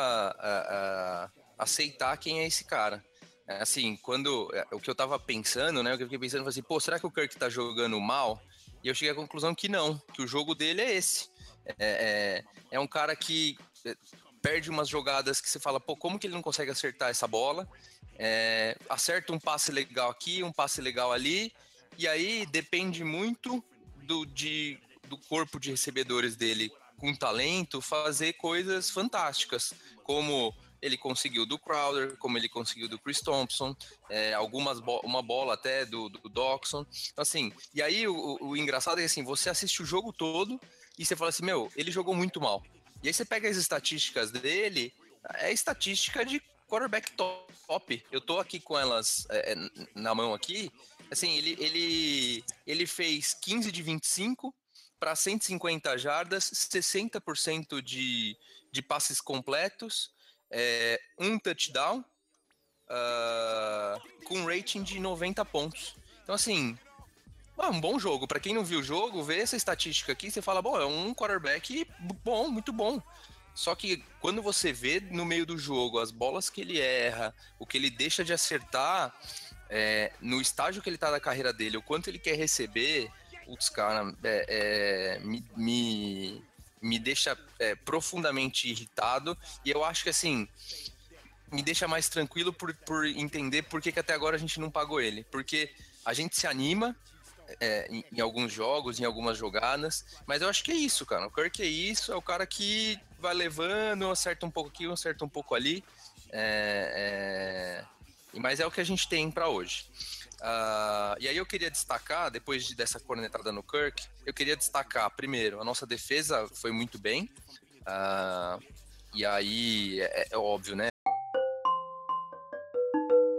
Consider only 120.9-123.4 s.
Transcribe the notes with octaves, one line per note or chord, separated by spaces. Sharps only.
G5
C5
C6
C6
C#5
D5
B4
D#4
B4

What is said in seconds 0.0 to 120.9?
Uh, uh, aceitar quem é esse cara. É, assim, quando. É, o que eu tava pensando, né? O que eu fiquei pensando foi assim, pô, será que o Kirk tá jogando mal? E eu cheguei à conclusão que não, que o jogo dele é esse. É, é, é um cara que é, perde umas jogadas que você fala, pô, como que ele não consegue acertar essa bola? É, acerta um passe legal aqui, um passe legal ali, e aí depende muito do, de, do corpo de recebedores dele com talento, fazer coisas fantásticas, como ele conseguiu do Crowder, como ele conseguiu do Chris Thompson, é, algumas bo uma bola até do, do Doxon. Então, assim, e aí o, o, engraçado é assim, você assiste o jogo todo e você fala assim, meu, ele jogou muito mal. E aí você pega as estatísticas dele, é estatística de quarterback top. Eu tô aqui com elas é, é na mão aqui. Assim, ele, ele, ele fez 15 de 25 para 150 jardas, 60% de, de passes completos, é, um touchdown uh, com rating de 90 pontos. Então, assim, é um bom jogo. Para quem não viu o jogo, vê essa estatística aqui, você fala, bom, é um quarterback bom, muito bom. Só que quando você vê no meio do jogo as bolas que ele erra, o que ele deixa de acertar, é, no estágio que ele tá da carreira dele, o quanto ele quer receber, os cara, é, é, me, me, me deixa é, profundamente irritado. E eu acho que assim me deixa mais tranquilo por, por entender por que, que até agora a gente não pagou ele. Porque a gente se anima é, em, em, alguns jogos, em algumas jogadas, mas eu acho que é isso, cara. O Kirk é isso, é o cara que vai levando, acerta um pouco aqui, acerta um pouco ali. É, é, mas é o que a gente tem para hoje. Uh, e aí eu queria destacar, depois de, dessa cornetada no Kirk, eu queria destacar, primeiro, a nossa defesa foi muito bem. Uh, e aí, é, é, óbvio, né?